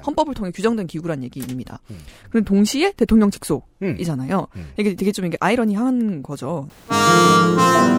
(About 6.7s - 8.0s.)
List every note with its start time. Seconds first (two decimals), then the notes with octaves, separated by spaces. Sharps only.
6.90 G#2 A#3
7.07 F3 A3
7.25 G#2
7.40 F3 A3
7.57 A#2 C4
7.75 G3 B3 E4